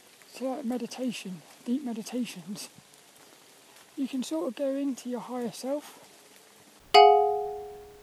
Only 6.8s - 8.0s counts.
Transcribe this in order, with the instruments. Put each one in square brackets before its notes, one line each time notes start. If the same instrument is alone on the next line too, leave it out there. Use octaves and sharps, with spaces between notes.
[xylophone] G#4 F5 F#5 G#5